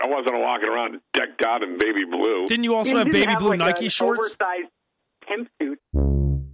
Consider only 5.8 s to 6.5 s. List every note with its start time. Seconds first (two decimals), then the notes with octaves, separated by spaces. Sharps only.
5.93 C#2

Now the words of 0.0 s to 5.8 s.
I wasn't walking around decked out in baby blue. Didn't you also He have didn't baby blue like Nike an shorts? Oversized pimp suit,